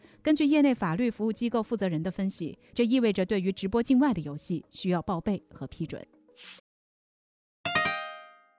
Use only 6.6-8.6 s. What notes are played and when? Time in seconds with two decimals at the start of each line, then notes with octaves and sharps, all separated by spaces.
7.65 F5
7.75 D#5
7.85 G5